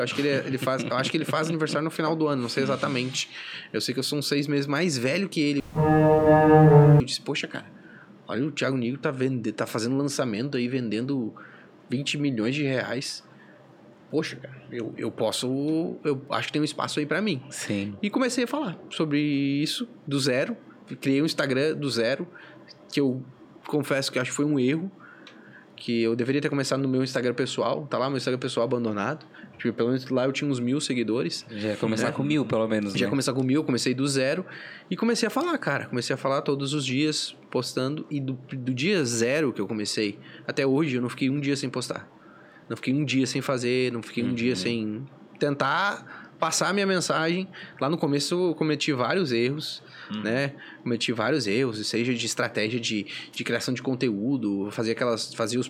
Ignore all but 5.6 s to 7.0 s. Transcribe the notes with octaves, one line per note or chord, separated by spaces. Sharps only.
D#3
D#3
D3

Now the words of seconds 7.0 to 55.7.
Eu disse, poxa, cara, olha o Thiago Negro tá, vende, tá fazendo lançamento aí, vendendo 20 milhões de reais. Poxa, cara, eu, eu posso. Eu acho que tem um espaço aí para mim. Sim. E comecei a falar sobre isso do zero. Criei um Instagram do zero, que eu confesso que acho que foi um erro. Que eu deveria ter começado no meu Instagram pessoal. Tá lá meu Instagram pessoal abandonado. Tipo, pelo menos lá eu tinha uns mil seguidores. Já ia começar né? com mil, pelo menos. Já né? começar com mil, comecei do zero. E comecei a falar, cara. Comecei a falar todos os dias, postando. E do, do dia zero que eu comecei até hoje, eu não fiquei um dia sem postar. Não fiquei um dia sem fazer, não fiquei um dia uhum. sem tentar passar a minha mensagem. Lá no começo eu cometi vários erros, uhum. né? Cometi vários erros, seja de estratégia de, de criação de conteúdo, fazer aquelas, fazer os